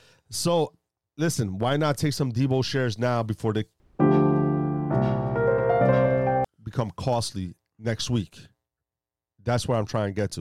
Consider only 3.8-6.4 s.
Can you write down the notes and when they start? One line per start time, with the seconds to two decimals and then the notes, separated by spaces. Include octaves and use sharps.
3.99 D2 D3 F3 G4
4.90 C2 A#2 G3
5.36 A#4
5.47 C5
5.58 A#4
5.69 F5
5.81 C2 C3 G3 D5
5.88 C5
5.93 D5
6.04 C5
6.27 G5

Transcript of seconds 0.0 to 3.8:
So listen, why not take some Deebo shares now before they